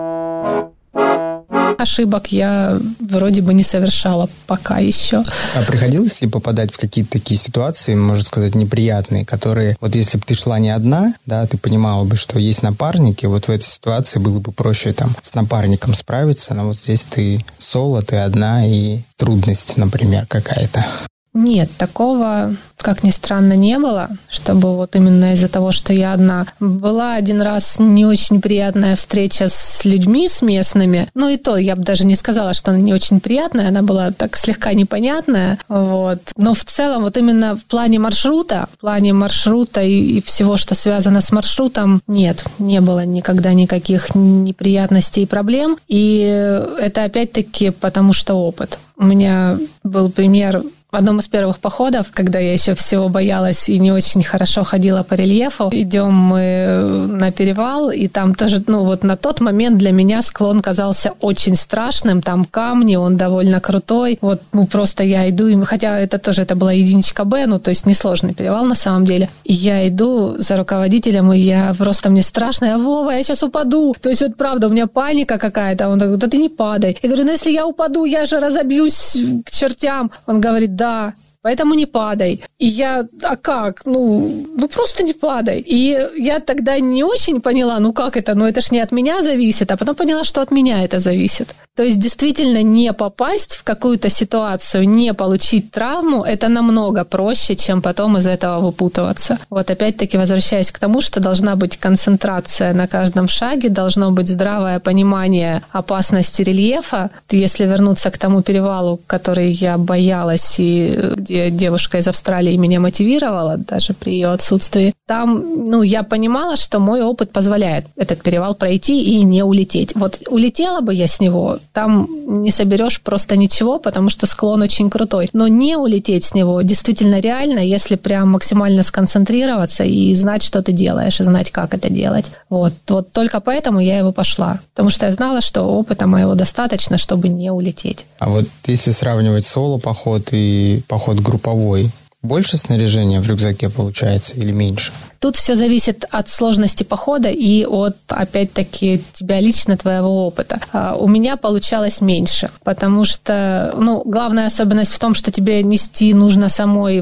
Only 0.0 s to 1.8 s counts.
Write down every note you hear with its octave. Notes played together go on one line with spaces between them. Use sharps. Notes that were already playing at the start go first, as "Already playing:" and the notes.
Already playing: E3
E2 C#3 G#3
E3 F#3 A#3 C#4 G#4
F#3 A#3 C#4 G#4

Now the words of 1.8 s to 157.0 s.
ошибок я вроде бы не совершала пока еще. А приходилось ли попадать в какие-то такие ситуации, можно сказать, неприятные, которые, вот если бы ты шла не одна, да, ты понимала бы, что есть напарники, вот в этой ситуации было бы проще там с напарником справиться, но вот здесь ты соло, ты одна, и трудность, например, какая-то. Нет, такого, как ни странно, не было, чтобы вот именно из-за того, что я одна. Была один раз не очень приятная встреча с людьми, с местными. Ну и то, я бы даже не сказала, что она не очень приятная, она была так слегка непонятная. Вот. Но в целом, вот именно в плане маршрута, в плане маршрута и, и всего, что связано с маршрутом, нет, не было никогда никаких неприятностей и проблем. И это опять-таки потому что опыт. У меня был пример в одном из первых походов, когда я еще всего боялась и не очень хорошо ходила по рельефу, идем мы на перевал, и там тоже, ну вот на тот момент для меня склон казался очень страшным, там камни, он довольно крутой, вот ну просто я иду, и, хотя это тоже, это была единичка Б, ну то есть несложный перевал на самом деле, и я иду за руководителем, и я просто, мне страшно, я, Вова, я сейчас упаду, то есть вот правда, у меня паника какая-то, он говорит, да ты не падай. Я говорю, ну если я упаду, я же разобьюсь к чертям. Он говорит, да, да, поэтому не падай. И я, а как? Ну, ну просто не падай. И я тогда не очень поняла, ну как это, ну это ж не от меня зависит, а потом поняла, что от меня это зависит. То есть действительно не попасть в какую-то ситуацию, не получить травму, это намного проще, чем потом из этого выпутываться. Вот опять-таки возвращаясь к тому, что должна быть концентрация на каждом шаге, должно быть здравое понимание опасности рельефа. Если вернуться к тому перевалу, который я боялась и где девушка из Австралии меня мотивировала, даже при ее отсутствии. Там, ну, я понимала, что мой опыт позволяет этот перевал пройти и не улететь. Вот улетела бы я с него, там не соберешь просто ничего, потому что склон очень крутой. Но не улететь с него действительно реально, если прям максимально сконцентрироваться и знать, что ты делаешь, и знать, как это делать. Вот, вот только поэтому я его пошла. Потому что я знала, что опыта моего достаточно, чтобы не улететь. А вот если сравнивать соло-поход и поход групповой, больше снаряжения в рюкзаке получается или меньше? Тут все зависит от сложности похода и от, опять-таки, тебя лично, твоего опыта. А у меня получалось меньше, потому что, ну, главная особенность в том, что тебе нести нужно самой,